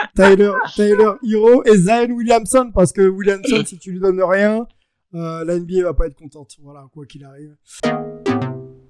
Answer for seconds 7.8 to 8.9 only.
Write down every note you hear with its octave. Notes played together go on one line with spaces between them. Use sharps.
D#3 A#3 B3 G#4 A#4 D#5
A2 B3 C4 E4 G4
C3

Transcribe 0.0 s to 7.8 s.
Tyler, Tyler Hero et Zion Williamson, parce que Williamson, si tu lui donnes rien, euh, la NBA va pas être contente. Voilà, quoi qu'il arrive.